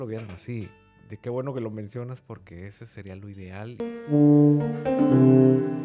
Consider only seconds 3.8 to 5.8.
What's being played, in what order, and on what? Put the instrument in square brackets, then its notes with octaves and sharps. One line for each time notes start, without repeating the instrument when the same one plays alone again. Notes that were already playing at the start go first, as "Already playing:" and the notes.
Already playing: [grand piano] A#3
[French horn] D3
[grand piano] A#3
C4
D3
[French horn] C3 [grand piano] E3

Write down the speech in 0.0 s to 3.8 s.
lo vieran así. De qué bueno que lo mencionas porque ese sería lo ideal